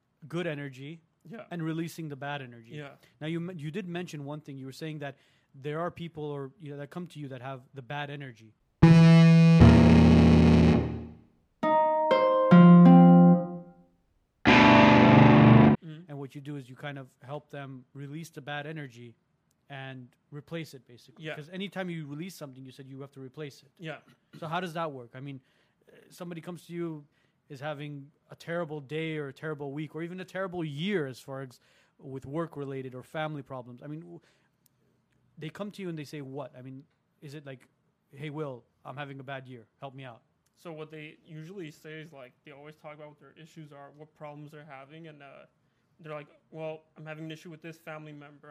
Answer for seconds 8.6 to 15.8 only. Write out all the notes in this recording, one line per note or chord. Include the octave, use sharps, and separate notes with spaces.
E3
E2 A#2
D#4
C5
F3
C4
D2 B2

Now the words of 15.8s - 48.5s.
Mhm. and what you do is you kind of help them release the bad energy and replace it basically. Yeah. Because anytime you release something, you said you have to replace it. yeah. So how does that work? I mean, uh, somebody comes to you is having a terrible day or a terrible week or even a terrible year as far as with work related or family problems. I mean, they come to you and they say what? I mean, is it like, "Hey Will, I'm having a bad year. Help me out." So what they usually say is like they always talk about what their issues are, what problems they're having, and uh, they're like, "Well, I'm having an issue with this family member.